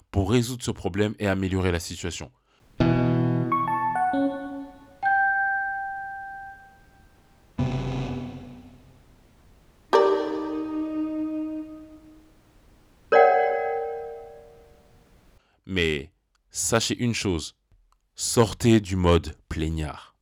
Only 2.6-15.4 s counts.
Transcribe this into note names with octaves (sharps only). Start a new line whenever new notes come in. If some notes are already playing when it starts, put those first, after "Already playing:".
B2 E3
C#6
A5
F#5
C#4
G5 G6
F#1 C3 B3
D#4 G4 A#4 D5
A#4 C#5 D5 E5 F#5 G5